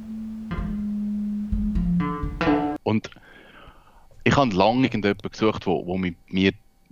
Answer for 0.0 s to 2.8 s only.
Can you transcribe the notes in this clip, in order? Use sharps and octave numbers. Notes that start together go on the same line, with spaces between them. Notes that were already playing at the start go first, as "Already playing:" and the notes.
Already playing: A3
F3
G#3
G#3
F3
D3
D3
E3
D3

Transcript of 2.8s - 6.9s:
Und ich habe lange irgendjemanden gesucht, wo, wo mit mir